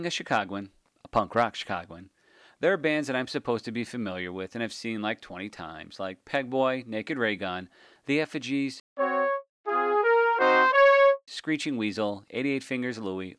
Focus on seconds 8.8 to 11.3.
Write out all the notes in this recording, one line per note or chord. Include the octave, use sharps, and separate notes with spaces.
C4 F#4 C#5
C4 F4 G#4
A#4
C4 D#4 F#4 C5
C#5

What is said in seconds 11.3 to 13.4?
Screeching Weasel, 88 Fingers Louie,